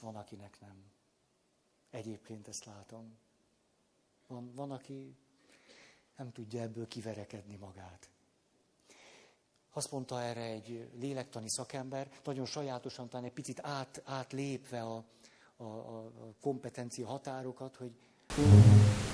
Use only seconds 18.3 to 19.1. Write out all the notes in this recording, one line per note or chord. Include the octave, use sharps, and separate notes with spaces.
D3
G2
G#2
B2
G#2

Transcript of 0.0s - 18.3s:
van, akinek nem. Egyébként ezt látom. Van, van aki nem tudja ebből kiverekedni magát. Azt mondta erre egy lélektani szakember, nagyon sajátosan, talán egy picit át, átlépve a, a, a kompetencia határokat, hogy